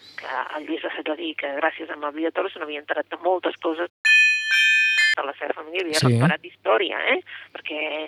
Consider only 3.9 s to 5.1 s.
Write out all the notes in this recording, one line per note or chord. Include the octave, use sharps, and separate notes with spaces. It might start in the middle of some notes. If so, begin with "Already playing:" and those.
A6 D#7 G7
G6 D7 G7
A6 C7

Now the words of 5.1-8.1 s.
de la seva família, havia sí. recuperat història, eh? perquè